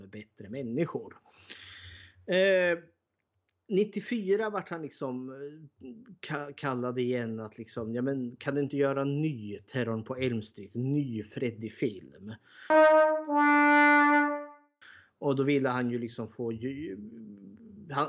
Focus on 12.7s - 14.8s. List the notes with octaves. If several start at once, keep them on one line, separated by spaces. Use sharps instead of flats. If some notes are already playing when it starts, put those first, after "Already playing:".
Already playing: D#4
D4